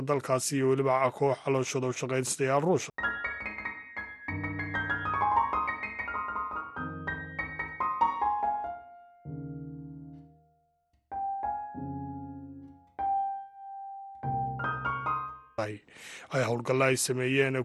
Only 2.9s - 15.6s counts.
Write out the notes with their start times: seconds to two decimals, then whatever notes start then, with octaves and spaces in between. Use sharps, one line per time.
2.98 A#6
3.03 F6 G#6
3.24 A#6 C#7
3.40 C#7
3.46 C7 D#7
3.58 C7
3.65 A#6 C#7
3.97 G#6 C7
4.28 G2 D#3 A#6 C#7
4.44 A#6 C#7
4.59 G#6 C7
4.74 G6 A#6
4.90 F6 G#6
5.05 D#6
5.14 C#6
5.21 G#5 C6
5.32 C6
5.36 A#5 C#6
5.53 C6 D#6
5.68 A#6 C#7
5.83 C7 D#7
5.99 A#6 C#7
6.08 F6
6.14 C6 D#6
6.28 F6
6.35 C6 D#6
6.51 D#6
6.56 C#6 F6
6.76 F2 D#3 D#6 G6
7.07 G6 A#6
7.39 A#6 C#7
7.59 A#6 C#7
7.80 C6 D#6
8.01 A#5 C#6
8.21 G#5 C6
8.43 F5 G#5
8.64 F5
9.25 D#2 C#3
11.12 G5
11.43 F5 G#5
11.74 F2 C#3
12.99 G5
14.23 C2 A#2 G5
14.59 F6
14.64 D#6 G6
14.85 C#6 F6
15.06 C6 D#6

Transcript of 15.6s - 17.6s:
ahi ay howlgalla ay sameeyeen